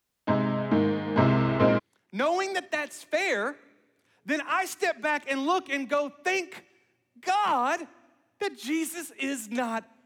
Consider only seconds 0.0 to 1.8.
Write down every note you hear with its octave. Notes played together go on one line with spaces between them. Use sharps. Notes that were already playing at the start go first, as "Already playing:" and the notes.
C3 G#3 D#4
G#2 D#3 A#3
C2 C3 G#3
A#2 G#3 C4 D#4